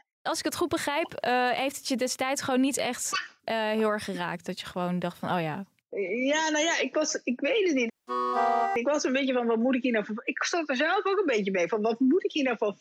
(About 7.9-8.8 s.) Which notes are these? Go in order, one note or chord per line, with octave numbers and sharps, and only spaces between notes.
B3 F#4
A#3 G4